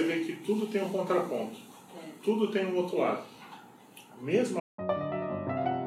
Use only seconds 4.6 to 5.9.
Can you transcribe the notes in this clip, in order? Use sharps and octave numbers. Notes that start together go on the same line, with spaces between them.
F#2 D#5
D5
D3 D#5
F#3 E5
D#5
G1
C3 E5
F5
F3 F#5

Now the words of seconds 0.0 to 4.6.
vê que tudo tem um contraponto. Tudo tem um outro lado. Mesmo